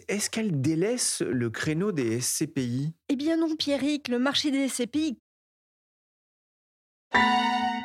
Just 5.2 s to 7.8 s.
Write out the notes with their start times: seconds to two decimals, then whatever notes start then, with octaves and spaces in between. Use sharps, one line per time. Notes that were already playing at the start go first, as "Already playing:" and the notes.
7.14 A3 B3 F#5 A#5 B5 A6 B6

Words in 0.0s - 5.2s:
Est-ce qu'elles délaissent le créneau des SCPI Eh bien non, Pierrick, le marché des SCPI